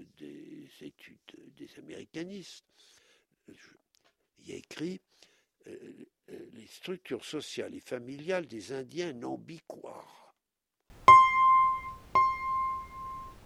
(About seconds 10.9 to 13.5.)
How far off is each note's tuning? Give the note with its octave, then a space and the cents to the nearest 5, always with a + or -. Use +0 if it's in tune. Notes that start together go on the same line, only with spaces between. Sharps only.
C6 +0
C6 +10